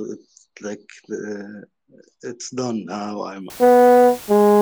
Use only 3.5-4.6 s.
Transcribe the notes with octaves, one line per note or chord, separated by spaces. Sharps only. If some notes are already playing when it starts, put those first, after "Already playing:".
B3
G#3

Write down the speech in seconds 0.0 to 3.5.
it's like uh, it's done now. I'm